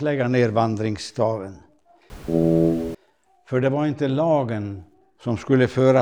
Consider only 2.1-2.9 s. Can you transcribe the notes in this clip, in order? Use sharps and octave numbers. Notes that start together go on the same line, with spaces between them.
E2